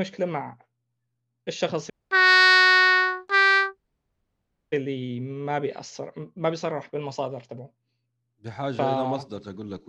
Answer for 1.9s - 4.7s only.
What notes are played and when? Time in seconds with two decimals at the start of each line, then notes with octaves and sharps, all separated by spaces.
2.14 F#4
3.31 G4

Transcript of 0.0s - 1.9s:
مشكلة مع الشخص